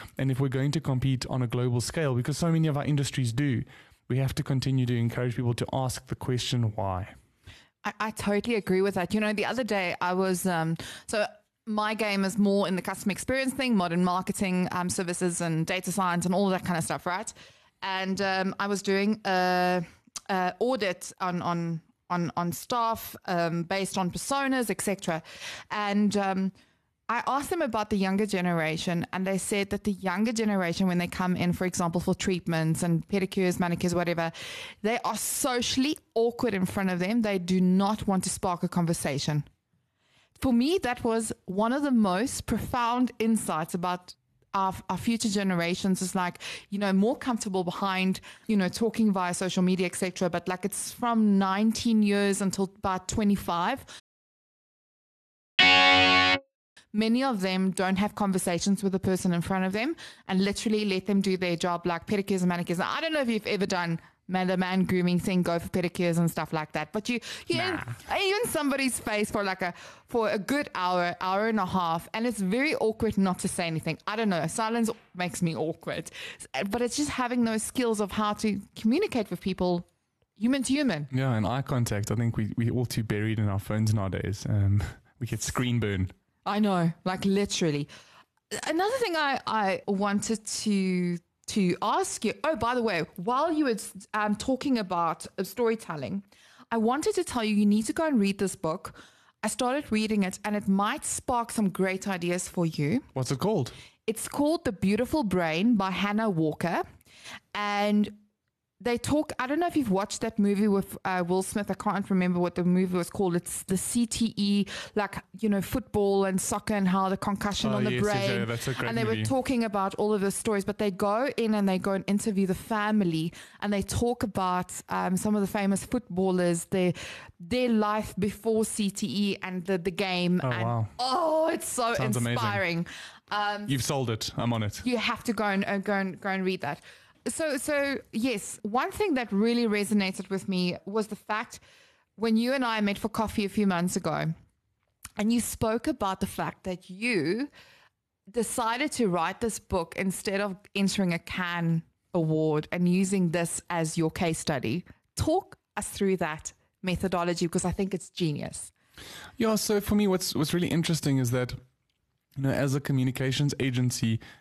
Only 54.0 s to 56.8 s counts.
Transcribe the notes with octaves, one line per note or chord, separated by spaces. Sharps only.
C#4 F#4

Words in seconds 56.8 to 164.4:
many of them don't have conversations with the person in front of them and literally let them do their job like pedicures and manicures. Now, i don't know if you've ever done man the man grooming thing go for pedicures and stuff like that but you you in, you in somebody's face for like a for a good hour hour and a half and it's very awkward not to say anything i don't know silence makes me awkward but it's just having those skills of how to communicate with people human to human Yeah, and eye contact. I think we we're all too buried in our phones nowadays. Um, we get screen burn. I know, like literally. Another thing I, I wanted to to ask you. Oh, by the way, while you were um, talking about uh, storytelling, I wanted to tell you you need to go and read this book. I started reading it, and it might spark some great ideas for you. What's it called? It's called The Beautiful Brain by Hannah Walker, and they talk. I don't know if you've watched that movie with uh, Will Smith. I can't remember what the movie was called. It's the CTE, like you know, football and soccer and how the concussion Oh, on the yes, yes, brain. yeah, that's a great and they movie. were talking about all of the stories, but they go in and they go and interview the family, and they talk about um, some of the famous footballers, their their life before CTE and the the game. Oh, and, wow. Oh, it's so Sounds inspiring. Um, You've sold it. I'm on it. you have to go and uh, go and go and read that. So so yes, one thing that really resonated with me was the fact when you and I met for coffee a few months ago, and you spoke about the fact that you decided to write this book instead of entering a Cannes award and using this as your case study. Talk us through that methodology because I think it's genius. Yeah. So for me, what's what's really interesting is that you know, as a communications agency,